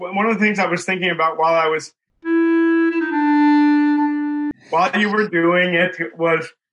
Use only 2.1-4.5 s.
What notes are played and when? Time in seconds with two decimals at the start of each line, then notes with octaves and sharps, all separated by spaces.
2.25 E4
2.91 E4
3.01 D#4
3.12 D4
3.98 D4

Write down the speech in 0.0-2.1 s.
One of the things I was thinking about while I was